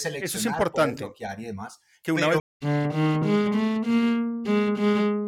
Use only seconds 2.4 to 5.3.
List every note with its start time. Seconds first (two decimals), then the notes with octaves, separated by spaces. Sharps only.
2.63 D3
2.94 D#3
3.25 G#3
3.55 A3
3.86 A#3
4.46 G#3
4.78 G#3